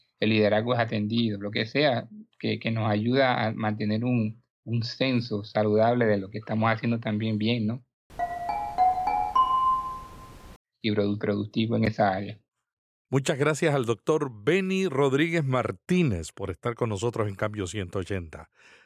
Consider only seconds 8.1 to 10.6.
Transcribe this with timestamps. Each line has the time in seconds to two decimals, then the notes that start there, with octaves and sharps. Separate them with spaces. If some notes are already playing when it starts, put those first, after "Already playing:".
8.19 F5
8.49 G#5
8.78 F#5
9.07 G#5
9.35 C6